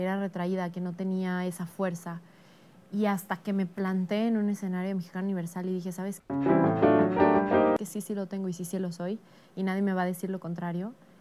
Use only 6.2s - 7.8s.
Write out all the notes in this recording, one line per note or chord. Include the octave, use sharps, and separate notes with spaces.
C#3
E3 G3 C4 E4
A2
F#3 A3 D4 F4
F#3
A3 D4 G4 A#4
G3
A#3 D#4 G4 C5